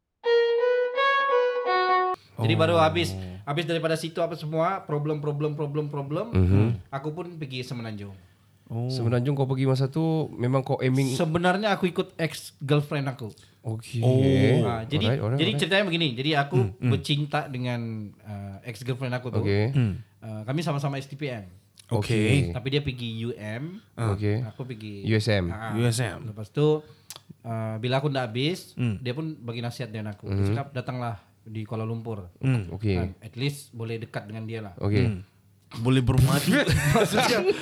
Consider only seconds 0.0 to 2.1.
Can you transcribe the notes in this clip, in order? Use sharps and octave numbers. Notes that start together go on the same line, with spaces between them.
A#4
B4
C#5
B4
F#4